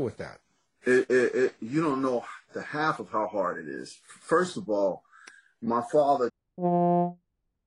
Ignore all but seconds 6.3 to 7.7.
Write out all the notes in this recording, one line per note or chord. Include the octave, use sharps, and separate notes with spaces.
F3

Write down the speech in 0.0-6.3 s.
with that? it, it, it, you don't know the half of how hard it is. First of all, my father